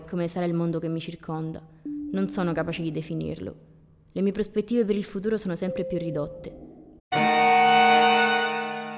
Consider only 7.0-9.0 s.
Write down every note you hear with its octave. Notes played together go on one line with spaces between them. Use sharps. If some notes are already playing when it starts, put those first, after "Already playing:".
D#3 A3 F#5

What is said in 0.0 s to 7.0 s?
come sarà il mondo che mi circonda, non sono capace di definirlo le mie prospettive per il futuro sono sempre più ridotte.